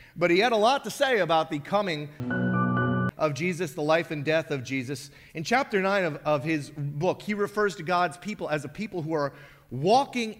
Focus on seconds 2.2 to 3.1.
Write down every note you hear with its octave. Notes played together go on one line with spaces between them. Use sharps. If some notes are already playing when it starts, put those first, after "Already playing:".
Already playing: B2
F#3 B3 F#6
B2 D6
F#3 B3 F#6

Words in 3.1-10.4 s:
of Jesus, the life and death of Jesus. In chapter 9 of, of his book, he refers to God's people as a people who are walking